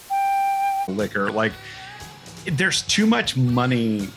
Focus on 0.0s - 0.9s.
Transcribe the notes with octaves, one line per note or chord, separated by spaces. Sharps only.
G5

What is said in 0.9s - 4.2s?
liquor. Like there's too much money